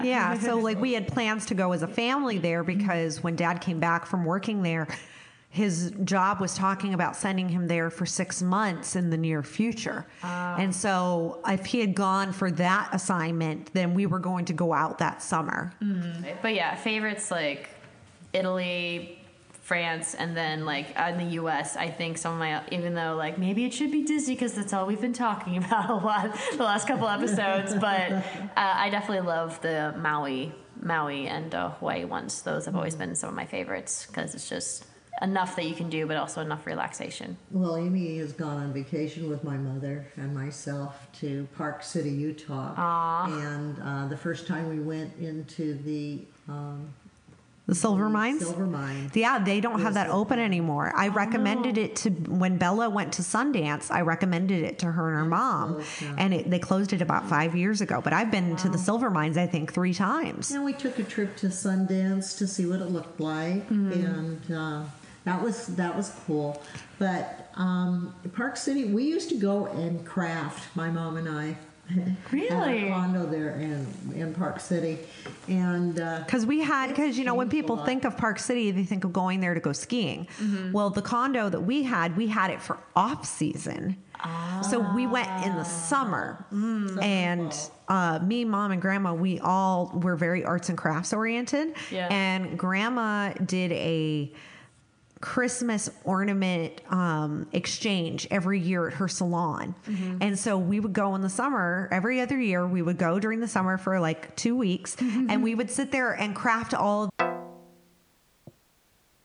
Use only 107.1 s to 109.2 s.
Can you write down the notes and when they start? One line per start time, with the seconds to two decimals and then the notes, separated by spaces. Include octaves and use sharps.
107.19 F3 B3 E5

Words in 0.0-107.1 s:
Yeah, so like we had plans to go as a family there because when dad came back from working there, his job was talking about sending him there for six months in the near future. And so if he had gone for that assignment, then we were going to go out that summer. But yeah, favorites like Italy, France, and then like in the U.S. I think some of my even though like maybe it should be Disney because that's all we've been talking about a lot the last couple episodes. but uh, I definitely love the Maui, Maui and uh, Hawaii ones. Those have always been some of my favorites because it's just enough that you can do, but also enough relaxation. Well, Amy has gone on vacation with my mother and myself to Park City, Utah. And uh, the first time we went into the um, The silver mines? silver mine, Yeah, they don't have that Yes. open anymore. I recommended it to when Bella went to Sundance. I recommended it to her and her mom, closed and it, they closed it about five years ago. But I've been to the silver mines, I think, three times. and we took a trip to Sundance to see what it looked like, and uh, that was that was cool. But um, Park City, we used to go and craft. My mom and I. Really? Had a condo there in in Park City, and uh, Because we had, because you know, when people think of Park City, they think of going there to go skiing. Well, the condo that we had, we had it for off season. So we went in the summer. And uh, me, mom, and grandma, we all were very arts and crafts oriented. Yeah. And grandma did a Christmas ornament um, exchange every year at her salon. And so we would go in the summer, every other year, we would go during the summer for like two weeks and we would sit there and craft all of